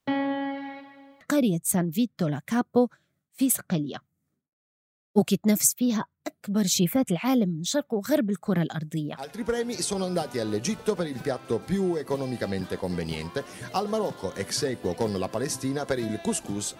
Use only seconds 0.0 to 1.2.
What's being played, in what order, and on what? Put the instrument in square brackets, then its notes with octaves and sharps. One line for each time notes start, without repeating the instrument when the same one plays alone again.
[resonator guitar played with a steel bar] C#4